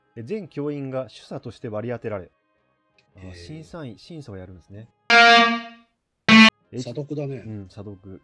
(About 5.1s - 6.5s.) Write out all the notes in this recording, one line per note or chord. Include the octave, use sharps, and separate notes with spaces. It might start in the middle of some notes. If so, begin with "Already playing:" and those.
Already playing: A#3
A3